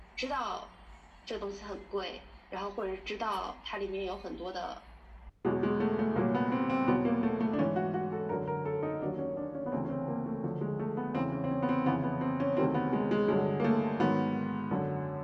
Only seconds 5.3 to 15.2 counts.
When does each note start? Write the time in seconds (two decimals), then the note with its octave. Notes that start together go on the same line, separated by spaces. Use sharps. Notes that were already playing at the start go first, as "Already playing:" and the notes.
5.45 E2 B2 F#3 G#3
5.63 G#3
5.80 A3
5.99 A3
6.16 C2 A#2 F#3 A#3
6.35 B3
6.52 C4
6.70 C4
6.88 E2 B2 F#3 B3
7.05 A#3
7.23 A3
7.41 A3
7.53 D4
7.58 G#2 E3 C#4
7.76 F#4
7.94 F#4
8.12 A4
8.29 F#2 D3 F#3 A#4
8.48 A#4
8.65 A4
8.83 D#4
9.01 D#2 D#3 F#3 D4
9.19 C#4
9.37 D4
9.55 C#4
9.66 B3
9.72 D2 C#3 E3 C4
9.85 C#4
9.90 C4
10.08 A#3
10.26 A3
10.43 D2 D3 F3 A3
10.61 G#3
10.79 A3
10.97 B3
11.15 E2 C#3 E3 C4
11.32 C#4
11.44 C4
11.51 C#4
11.63 B3
11.69 C4
11.86 F2 C#3 E3 B3
12.04 B3
12.21 C4
12.40 C#4
12.57 D2 C3 D#3 F#3 C4
12.74 B3
12.93 G#3
13.11 G#3
13.28 G2 D3 F#3 G#3
13.60 A#3
13.64 A3
13.99 G#2 D#3 F#3 B3
14.71 F#2 D3 F#3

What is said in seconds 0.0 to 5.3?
知道这东西很贵。然后或者知道它里面有很多的